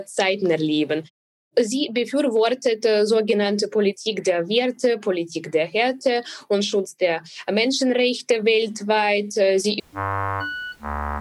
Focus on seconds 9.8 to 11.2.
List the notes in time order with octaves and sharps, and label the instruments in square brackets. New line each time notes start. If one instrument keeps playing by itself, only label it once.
[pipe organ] G2
F#6
D2